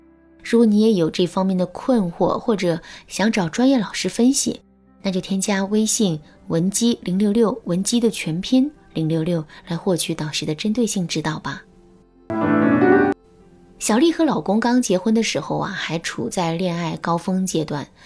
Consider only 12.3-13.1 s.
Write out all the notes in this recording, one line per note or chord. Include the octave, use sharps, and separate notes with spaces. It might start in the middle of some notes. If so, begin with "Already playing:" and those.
Already playing: A2 E4
E3 A3 D4
B2 C#4
D4
G3 F#4
G4